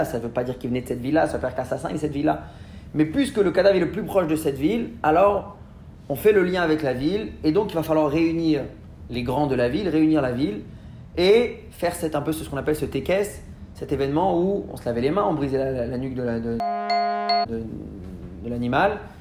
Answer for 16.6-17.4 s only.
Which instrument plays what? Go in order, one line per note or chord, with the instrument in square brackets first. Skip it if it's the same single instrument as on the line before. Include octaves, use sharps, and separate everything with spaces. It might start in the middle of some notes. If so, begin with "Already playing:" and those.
Already playing: [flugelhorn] G#3 [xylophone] F5
[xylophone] F5
F5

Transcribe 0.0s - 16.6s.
Ça ne veut pas dire qu'il venait de cette ville-là, ça veut faire qu'assassin est cette ville-là. Mais puisque le cadavre est le plus proche de cette ville, alors on fait le lien avec la ville. Et donc, il va falloir réunir les grands de la ville, réunir la ville et faire un peu ce qu'on appelle ce tekes, cet événement où on se lavait les mains, on brisait la, nuque de la- de-